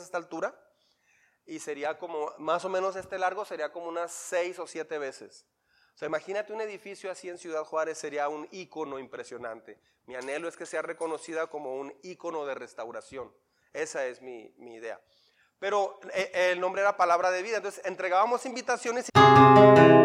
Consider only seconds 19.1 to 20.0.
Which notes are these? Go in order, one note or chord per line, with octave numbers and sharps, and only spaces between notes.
C3 G#4
C3
G#3
E3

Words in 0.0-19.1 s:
esta altura, y sería como, más o menos este largo sería como unas seis o siete veces. O sea, imagínate un edificio así en Ciudad Juárez, sería un ícono impresionante. Mi anhelo es que sea reconocida como un ícono de restauración. Esa es mi, idea. Pero eh, el nombre era palabra de vida. Entonces entregábamos invitaciones